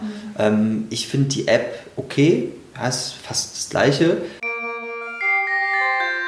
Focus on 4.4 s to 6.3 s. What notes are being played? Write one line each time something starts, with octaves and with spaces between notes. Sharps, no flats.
A#3 D7
A#3
A#3
F5
G4 C7
G4
A#6
G4
A6
C5
F4 G6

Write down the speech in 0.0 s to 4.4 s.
Mhm. Ähm, ich finde die App okay, ja, ist fast das gleiche,